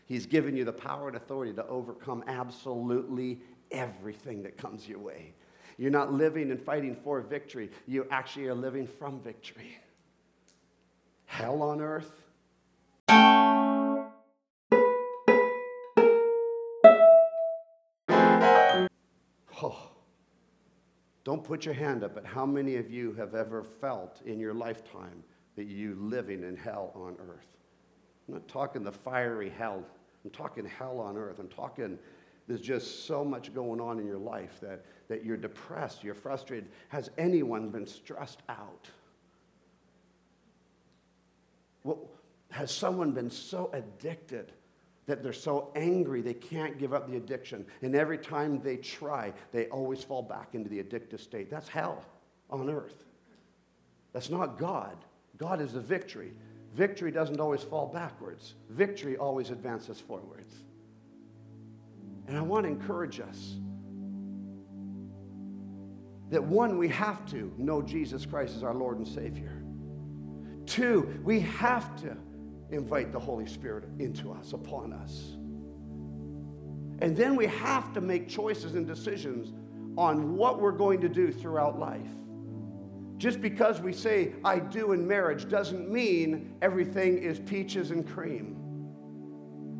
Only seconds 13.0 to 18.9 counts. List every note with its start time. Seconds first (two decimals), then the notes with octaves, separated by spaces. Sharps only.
13.08 A3 C#4 G5
14.72 B4
15.28 B4
15.97 A#4
16.84 E5
18.08 D#3 F3 A3 C4 G#4 B4
18.41 A#4 C5 E5 F#5 G#5
18.55 C#5 D#5 F#5 G5 G6
18.69 F#3 G7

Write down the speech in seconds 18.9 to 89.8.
Oh. Don't put your hand up, but how many of you have ever felt in your lifetime that you living in hell on earth? I'm not talking the fiery hell. I'm talking hell on earth. I'm talking there's just so much going on in your life that, that you're depressed, you're frustrated. Has anyone been stressed out? Well, has someone been so addicted that they're so angry they can't give up the addiction? And every time they try, they always fall back into the addictive state. That's hell on earth. That's not God. God is the victory. Victory doesn't always fall backwards, victory always advances forwards. And I want to encourage us that one, we have to know Jesus Christ as our Lord and Savior. Two, we have to invite the Holy Spirit into us, upon us. And then we have to make choices and decisions on what we're going to do throughout life. Just because we say, I do in marriage, doesn't mean everything is peaches and cream.